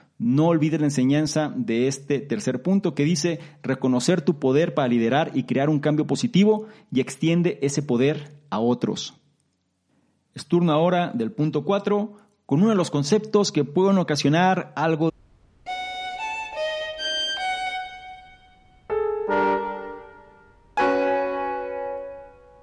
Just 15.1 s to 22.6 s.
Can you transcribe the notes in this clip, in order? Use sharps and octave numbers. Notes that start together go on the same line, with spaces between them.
F#5
A5
D#5
G6
F#5
G#4 A4
G3 D4 A#4
C#4 F#4 B4 G#5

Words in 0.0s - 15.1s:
No olvides la enseñanza de este tercer punto que dice reconocer tu poder para liderar y crear un cambio positivo y extiende ese poder a otros. Es turno ahora del punto 4, con uno de los conceptos que pueden ocasionar algo